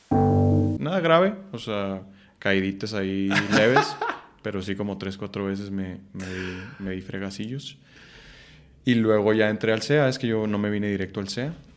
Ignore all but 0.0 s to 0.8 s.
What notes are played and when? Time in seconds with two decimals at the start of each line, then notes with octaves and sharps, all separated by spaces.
0.11 G1 G5
0.30 G2
0.50 D#3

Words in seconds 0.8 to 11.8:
Nada grave. O sea, caíditas ahí leves. pero sí como tres, cuatro veces me, me, di, me di fregacillos. Y luego ya entré al CEA. Es que yo no me vine directo al CEA.